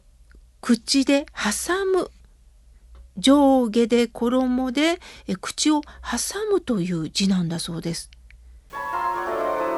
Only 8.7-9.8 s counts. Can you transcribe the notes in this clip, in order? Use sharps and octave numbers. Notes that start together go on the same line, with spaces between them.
C#5 A5 B5
F4 A#5 C6 E6
C#5 D5 F#5
F#3 A3 D4 D#5
C5 D5 F#5
F#3 E4 A5 D#6